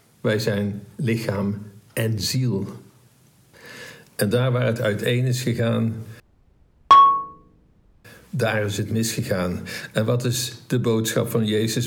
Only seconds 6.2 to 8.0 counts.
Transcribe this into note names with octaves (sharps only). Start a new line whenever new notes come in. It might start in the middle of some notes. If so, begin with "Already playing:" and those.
C#6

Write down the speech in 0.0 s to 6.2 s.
wij zijn lichaam en ziel. En daar waar het uiteen is gegaan,